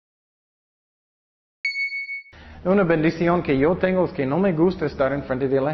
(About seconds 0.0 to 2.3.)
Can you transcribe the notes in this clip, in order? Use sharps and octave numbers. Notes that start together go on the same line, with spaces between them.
C#7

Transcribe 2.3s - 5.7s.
Una bendición que yo tengo es que no me gusta estar en frente de la